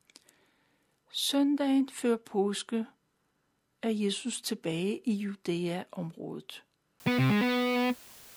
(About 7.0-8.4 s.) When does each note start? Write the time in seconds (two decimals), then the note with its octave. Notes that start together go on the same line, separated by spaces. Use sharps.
7.07 B3
7.18 C3
7.30 G#3
7.41 B3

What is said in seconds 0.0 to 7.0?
Søndagen før påske er Jesus tilbage i Judæa-området.